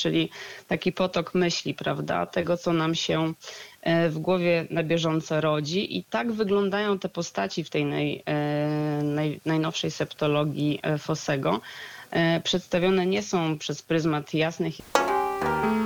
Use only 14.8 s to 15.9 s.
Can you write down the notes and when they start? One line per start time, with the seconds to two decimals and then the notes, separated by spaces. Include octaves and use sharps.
14.95 F#3 A3 C#4 F4
15.08 G#3 G4
15.41 D#2 B2 A#4
15.63 A3 G#4